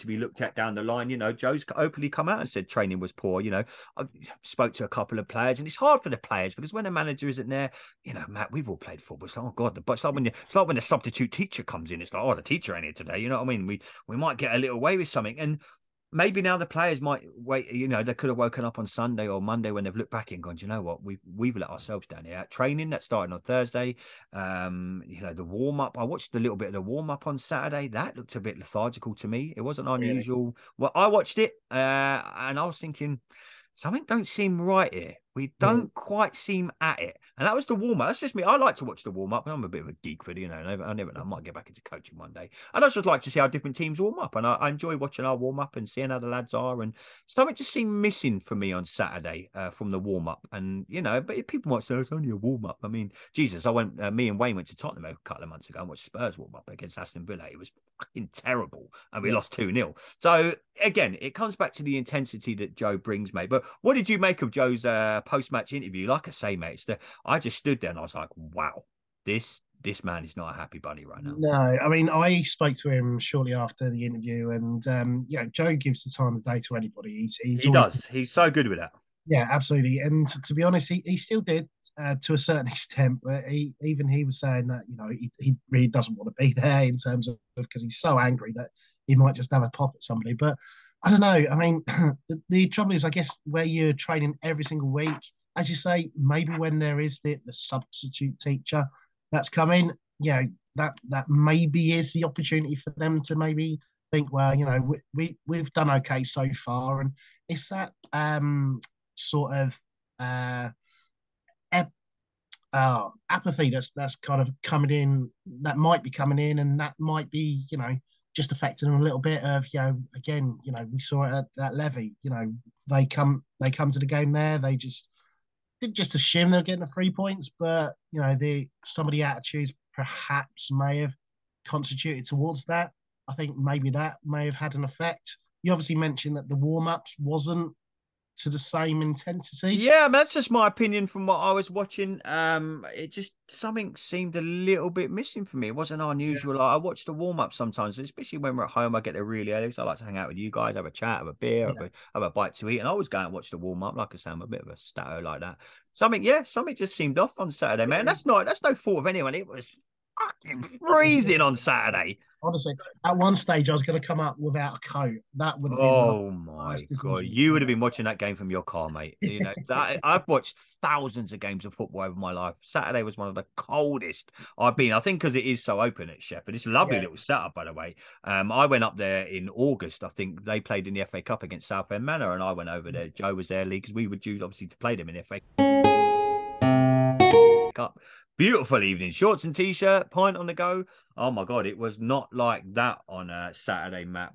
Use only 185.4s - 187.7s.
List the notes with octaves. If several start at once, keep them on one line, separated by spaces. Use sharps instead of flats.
C#4
G#4
C3
F#4
A#4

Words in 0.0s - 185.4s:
to be looked at down the line. You know, Joe's openly come out and said training was poor. You know, I spoke to a couple of players, and it's hard for the players because when a manager isn't there, you know, Matt, we've all played football. It's like, oh god, the but it's like when you, it's like when the substitute teacher comes in. It's like, oh, the teacher ain't here today. You know what I mean? We we might get a little way with something, and maybe now the players might wait. You know, they could have woken up on Sunday or Monday when they've looked back and gone, you know what, we've we've let ourselves down here. Training that started on Thursday. Um, you know, the warm up. I watched a little bit of the warm up on Saturday. That looked a bit lethargical to me. It wasn't unusual. Really? Well, I watched it uh, and I was thinking something don't seem right here. We don't mm. quite seem at it. And that was the warm up. That's just me. I like to watch the warm up. I'm a bit of a geek for it, you know. I never know. I might get back into coaching one day. And I just like to see how different teams warm up. And I, I enjoy watching our warm up and seeing how the lads are. And something just seemed missing for me on Saturday uh, from the warm up. And, you know, but people might say it's only a warm up. I mean, Jesus, I went, uh, me and Wayne went to Tottenham a couple of months ago and watched Spurs warm up against Aston Villa. It was fucking terrible. And we lost 2 0. So, again, it comes back to the intensity that Joe brings, mate. But what did you make of Joe's uh, post match interview? like I say, mate, it's the, I just stood there and I was like, wow, this this man is not a happy bunny right now. No, I mean, I spoke to him shortly after the interview, and um, you know, Joe gives the time of day to anybody. He's, he's he always, does. He's so good with that. Yeah, absolutely. And to, to be honest, he, he still did uh, to a certain extent. But he even he was saying that you know he, he really doesn't want to be there in terms of because he's so angry that he might just have a pop at somebody. But I don't know. I mean, the, the trouble is, I guess where you're training every single week as you say, maybe when there is the, the substitute teacher that's coming, you know, that that maybe is the opportunity for them to maybe think, well, you know, we, we we've done okay so far, and it's that um sort of uh, ep- uh apathy that's that's kind of coming in that might be coming in, and that might be you know just affecting them a little bit of you know again you know we saw it at, at Levy you know they come they come to the game there they just didn't just assume they were getting the three points, but you know, the some of the attitudes perhaps may have constituted towards that. I think maybe that may have had an effect. You obviously mentioned that the warm ups wasn't to the same intensity. Yeah, that's just my opinion from what I was watching. Um, it just something seemed a little bit missing for me. It wasn't unusual. Yeah. I watch the warm up sometimes, especially when we're at home. I get there really early, so I like to hang out with you guys, have a chat, have a beer, yeah. have, a, have, a, bite to eat, and I always go and watch the warm up. Like I say, I'm a bit of a stato like that. Something, yeah, something just seemed off on Saturday, man. That's not that's no fault of anyone. It was fucking freezing on Saturday. Honestly, at one stage I was going to come up without a coat. That would have been. Oh my god! You would have been watching that game from your car, mate. You know, that, I've watched thousands of games of football over my life. Saturday was one of the coldest I've been. I think because it is so open at Shefford. It's a lovely yeah. little setup, by the way. Um, I went up there in August. I think they played in the FA Cup against Southend Manor, and I went over there. Joe was there, League, because we were due obviously to play them in the FA